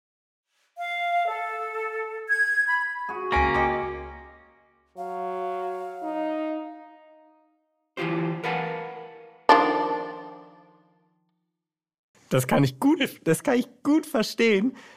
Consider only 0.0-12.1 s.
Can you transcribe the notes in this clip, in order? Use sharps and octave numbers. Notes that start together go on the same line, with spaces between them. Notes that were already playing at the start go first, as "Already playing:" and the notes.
F5
A4
G#6
B5
F#4 G#4
C#2 C3 A#3 C#4 G#5 D7
F4 G4 D#5 D6
F#3 F5
D#4
E3 E4 F4 G4 C5
A#4 B4 F5 F#5 G#5 A5
D#3 F3 D4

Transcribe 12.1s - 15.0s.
Das kann ich gut, das kann ich gut verstehen.